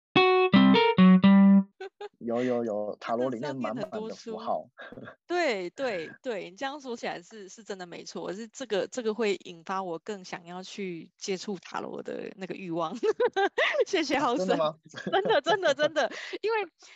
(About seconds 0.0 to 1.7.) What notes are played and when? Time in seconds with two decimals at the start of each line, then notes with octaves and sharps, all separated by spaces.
0.17 F#4
0.54 G3 C4
0.74 A4 A#4
0.98 F#3
1.24 G3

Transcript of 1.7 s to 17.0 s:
有有有， 塔罗里面满满的符号。对对对，你这样说起来是是真的没错，是这个这个会引发我更想要去接触塔罗的那个欲望。谢谢浩森，真的真的真的真的，因为